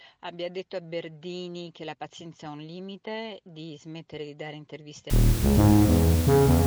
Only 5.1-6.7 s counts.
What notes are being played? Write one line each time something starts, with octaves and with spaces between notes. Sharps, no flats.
D#1
C#2
G#2
E2
C#3
E2